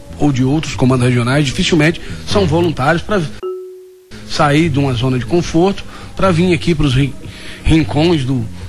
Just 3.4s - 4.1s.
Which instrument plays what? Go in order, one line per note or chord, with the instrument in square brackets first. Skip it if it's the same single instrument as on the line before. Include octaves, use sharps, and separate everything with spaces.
[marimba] F#4